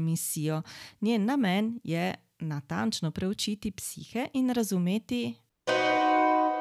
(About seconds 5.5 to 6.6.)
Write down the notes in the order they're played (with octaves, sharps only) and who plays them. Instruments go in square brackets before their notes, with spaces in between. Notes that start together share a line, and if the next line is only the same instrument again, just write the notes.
[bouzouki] D#4 F#4 B4 C5